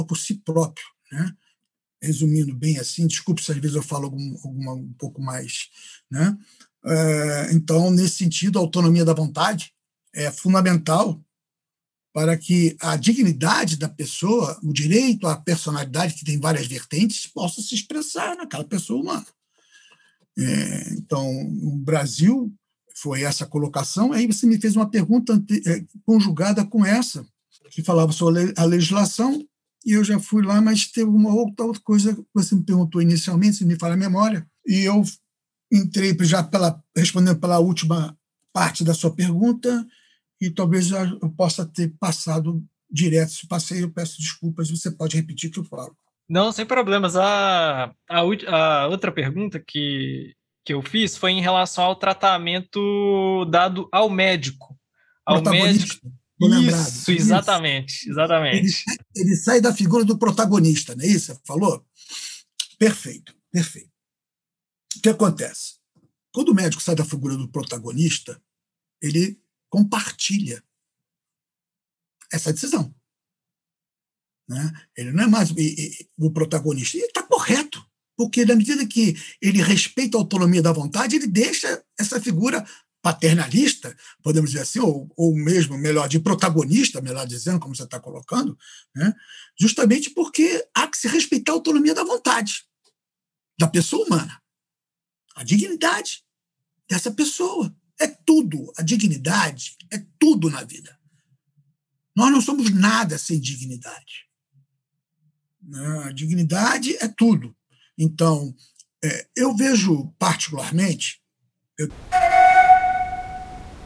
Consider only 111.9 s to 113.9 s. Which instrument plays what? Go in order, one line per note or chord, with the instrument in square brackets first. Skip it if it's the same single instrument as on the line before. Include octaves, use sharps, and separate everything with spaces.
[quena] F#5
F5
F#5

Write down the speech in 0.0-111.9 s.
por si próprio, né? Resumindo bem assim, desculpe se às vezes eu falo algum, alguma, um pouco mais, né? É, então, nesse sentido, a autonomia da vontade é fundamental para que a dignidade da pessoa, o direito à personalidade, que tem várias vertentes, possa se expressar naquela pessoa humana. É, então, no Brasil, foi essa colocação, aí você me fez uma pergunta é, conjugada com essa, que falava sobre a legislação, e eu já fui lá, mas teve uma outra, outra coisa que você me perguntou inicialmente, se me fala a memória, e eu entrei já pela, respondendo pela última parte da sua pergunta, e talvez eu possa ter passado direto. Se passei, eu peço desculpas, você pode repetir o que eu falo. Não, sem problemas. A, a, a outra pergunta que, que eu fiz foi em relação ao tratamento dado ao médico. Ao médico isso, exatamente, exatamente. Ele, ele, sai da figura do protagonista, não é isso? Você falou? Perfeito, perfeito. O que acontece? Quando o médico sai da figura do protagonista, ele compartilha essa decisão. Né? Ele não é mais o protagonista. E está correto, porque na medida que ele respeita a autonomia da vontade, ele deixa essa figura paternalista, podemos dizer assim, ou, ou mesmo, melhor, de protagonista, melhor dizendo, como você está colocando, né? justamente porque há que se respeitar a autonomia da vontade da pessoa humana. A dignidade dessa pessoa. É tudo. A dignidade é tudo na vida. Nós não somos nada sem dignidade. Né? A dignidade é tudo. Então, é, eu vejo particularmente, eu